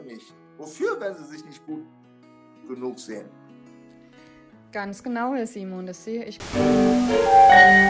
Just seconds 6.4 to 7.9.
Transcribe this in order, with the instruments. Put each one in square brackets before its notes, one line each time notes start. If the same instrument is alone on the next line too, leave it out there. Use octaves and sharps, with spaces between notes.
[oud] D3 D#3 G3 [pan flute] B3
[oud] F4 A4 A#4 [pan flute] C#5
[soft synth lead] G5
[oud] G3 [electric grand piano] F#5 A#6